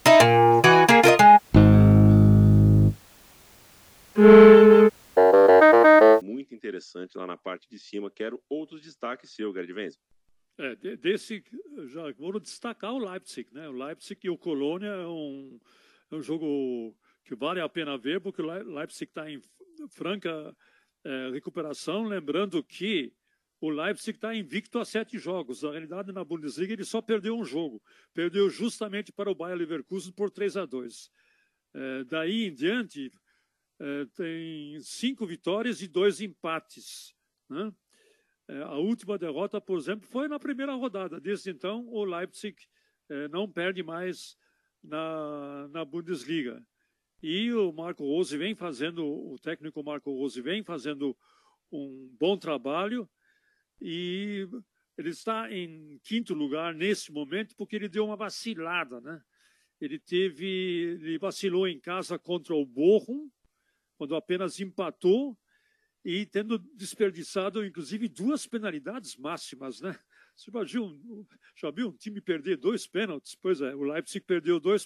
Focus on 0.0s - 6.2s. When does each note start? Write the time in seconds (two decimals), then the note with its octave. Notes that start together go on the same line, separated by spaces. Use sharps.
0.06 D#4 E4
0.20 A#2
0.64 E3 F#4 D#5
0.89 A#3 G#4
1.03 F4 A#4 C5 D#5
1.19 G#3
1.54 G#1 G#2
4.18 G#3 A4
5.17 F#2
5.33 G2
5.48 F#2
5.61 D#4
5.72 A#2
5.84 D#4
6.01 A2